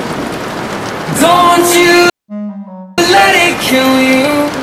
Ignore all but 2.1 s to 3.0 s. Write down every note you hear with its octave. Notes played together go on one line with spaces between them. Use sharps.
G#3
G3
F#3